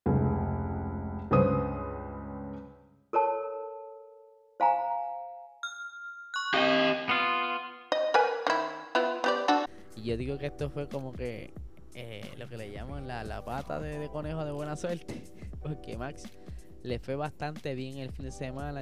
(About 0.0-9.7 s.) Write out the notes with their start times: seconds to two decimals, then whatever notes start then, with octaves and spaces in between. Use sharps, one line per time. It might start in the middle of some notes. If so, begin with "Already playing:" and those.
0.06 F1 C#2 G#4
1.31 C#2 G2 C#3 B4 C5 D#6
3.13 A4 A#4 C#5 A5
4.60 C5 F5 G#5 A#5
5.63 F6
6.34 C#6 F#6
6.54 C4 G4 D#5
7.09 B3 F4
7.92 D#5
8.14 A#4 B4 G#5
8.47 D#3 E4
8.95 B3 E4 F4
9.24 B3 G4 D5
9.48 D4 F#4 A4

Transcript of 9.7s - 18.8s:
Y yo digo que esto fue como que eh, lo que le llaman la, la pata de, conejo de buena suerte. Porque Max le fue bastante bien el fin de semana.